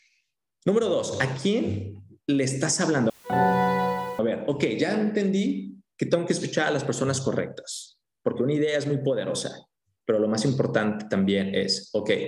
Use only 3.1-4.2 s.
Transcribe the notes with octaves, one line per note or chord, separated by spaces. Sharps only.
F#2 C3 B4 F#5 A5